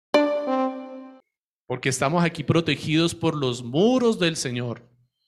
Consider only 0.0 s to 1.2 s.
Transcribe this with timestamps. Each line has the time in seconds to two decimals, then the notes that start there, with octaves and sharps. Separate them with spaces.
0.14 D4 D5
0.47 C4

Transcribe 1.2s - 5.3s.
porque estamos aquí protegidos por los muros del Señor,